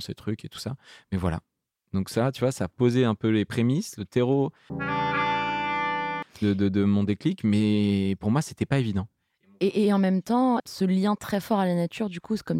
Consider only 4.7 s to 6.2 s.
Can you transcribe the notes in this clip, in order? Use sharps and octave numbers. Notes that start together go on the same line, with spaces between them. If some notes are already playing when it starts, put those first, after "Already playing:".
Already playing: E2 C#3 G3
C#4
D4
C#4
D4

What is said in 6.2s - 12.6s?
de, de- de mon déclic. Mais pour moi, c'était pas évident. Et, et en même temps, ce lien très fort à la nature, du coup, comme